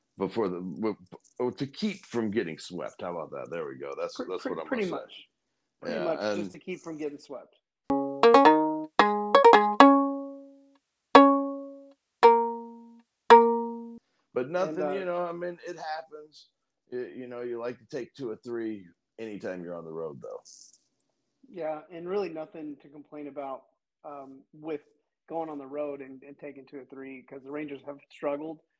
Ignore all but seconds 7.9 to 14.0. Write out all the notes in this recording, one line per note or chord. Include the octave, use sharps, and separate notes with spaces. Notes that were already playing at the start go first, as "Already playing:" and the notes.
Already playing: C#3 C#4
A#3
C#4
D#3 D#4
G#3 G#4
C#5
A#4
G#3 G#4
C#4 C#5
C#4 C#5
A#3 A#4
A#3 A#4